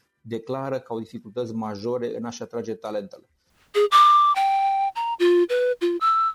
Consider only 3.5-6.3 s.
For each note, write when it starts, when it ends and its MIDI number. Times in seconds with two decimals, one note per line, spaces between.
3.75 3.85 68
3.91 4.34 86
4.35 4.88 79
4.95 5.14 82
5.19 5.44 65
5.49 5.72 71
5.81 5.97 65
6.01 6.28 88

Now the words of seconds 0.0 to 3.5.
declară că au dificultăți majore în a-și atrage talentele